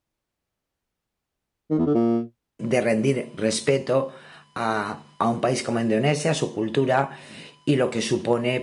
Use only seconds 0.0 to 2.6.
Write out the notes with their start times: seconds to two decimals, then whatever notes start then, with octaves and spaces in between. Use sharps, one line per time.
1.70 D#3
1.78 E2
1.86 D3
1.94 A#2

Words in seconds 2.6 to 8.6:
de, rendir respeto a, a, un país como Indonesia, su cultura y lo que supone,